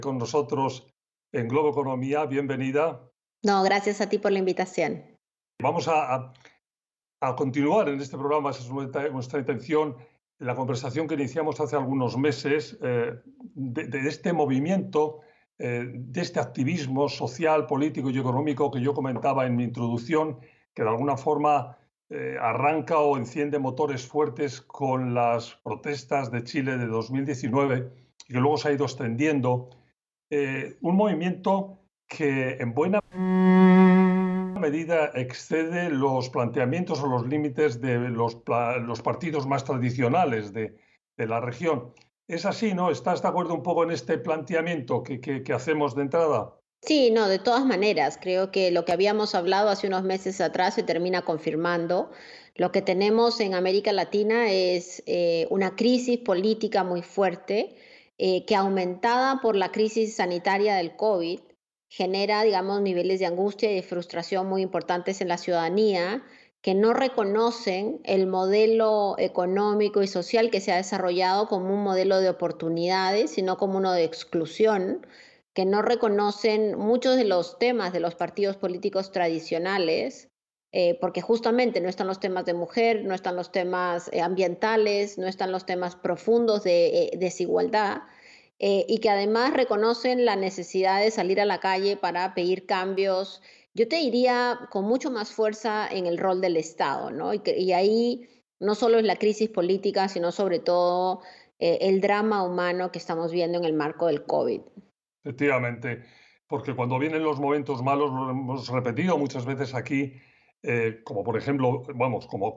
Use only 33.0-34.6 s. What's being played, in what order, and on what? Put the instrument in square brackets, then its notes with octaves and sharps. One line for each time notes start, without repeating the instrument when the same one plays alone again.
[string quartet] F#3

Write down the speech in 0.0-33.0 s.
con nosotros en Globo Economía. Bienvenida. No, gracias a ti por la invitación. Vamos a, continuar en este programa, esa es nuestra intención, la conversación que iniciamos hace algunos meses eh, de, este movimiento, eh, de este activismo social, político y económico que yo comentaba en mi introducción, que de alguna forma eh, arranca o enciende motores fuertes con las protestas de Chile de 2019 y que luego se ha ido extendiendo. un movimiento que en buena